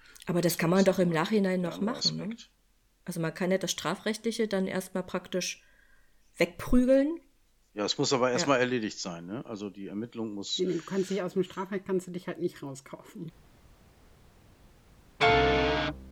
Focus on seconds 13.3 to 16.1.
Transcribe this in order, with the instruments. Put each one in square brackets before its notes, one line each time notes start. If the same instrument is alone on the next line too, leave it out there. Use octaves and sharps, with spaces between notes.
[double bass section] C2 [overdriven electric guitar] D3 D#4 [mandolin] F4 A5 C#6 [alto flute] A4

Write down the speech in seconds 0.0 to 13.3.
Aber das kann man doch im Nachhinein noch machen. Ne? Also man kann ja das Strafrechtliche dann erstmal praktisch wegprügeln. Ja, es muss aber erstmal erledigt sein. Ne? Also die Ermittlung muss. Nee, nee, Du kannst dich aus dem Strafrecht kannst du dich halt nicht rauskaufen.